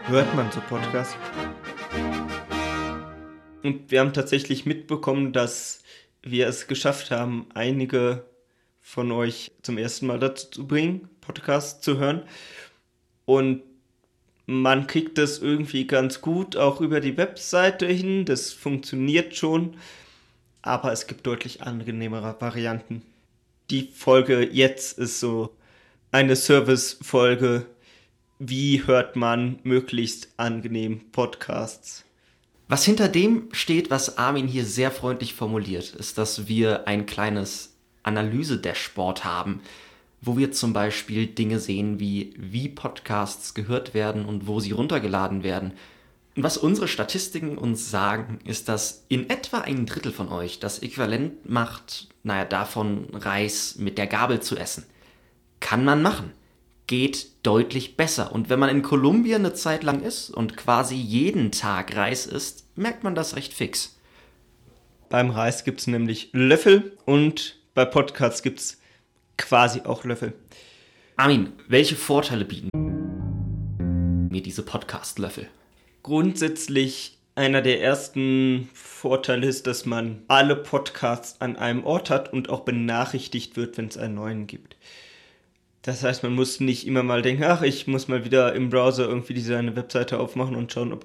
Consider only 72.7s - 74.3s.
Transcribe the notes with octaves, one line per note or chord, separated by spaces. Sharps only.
D1 D#3
F#2
G#1
F2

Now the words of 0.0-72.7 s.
hört man so Podcasts? Und wir haben tatsächlich mitbekommen, dass wir es geschafft haben, einige von euch zum ersten Mal dazu zu bringen, Podcasts zu hören. Und man kriegt das irgendwie ganz gut auch über die Webseite hin. Das funktioniert schon. Aber es gibt deutlich angenehmere Varianten. Die Folge jetzt ist so eine Service-Folge. Wie hört man möglichst angenehm Podcasts? Was hinter dem steht, was Armin hier sehr freundlich formuliert, ist, dass wir ein kleines Analyse-Dashboard haben, wo wir zum Beispiel Dinge sehen wie, wie Podcasts gehört werden und wo sie runtergeladen werden. Und was unsere Statistiken uns sagen, ist, dass in etwa ein Drittel von euch das Äquivalent macht, naja, davon Reis mit der Gabel zu essen. Kann man machen. Geht deutlich besser. Und wenn man in Kolumbien eine Zeit lang ist und quasi jeden Tag Reis isst, merkt man das recht fix. Beim Reis gibt es nämlich Löffel und bei Podcasts gibt es quasi auch Löffel. Armin, welche Vorteile bieten